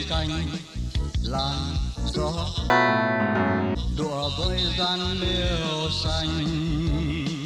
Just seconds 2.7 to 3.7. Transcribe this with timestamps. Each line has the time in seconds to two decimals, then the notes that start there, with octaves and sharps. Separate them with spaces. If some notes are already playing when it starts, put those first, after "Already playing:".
Already playing: B2 F#3 A3 F4 B4
2.88 A2
3.20 G#2
3.35 F#2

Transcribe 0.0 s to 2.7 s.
cành, làn gió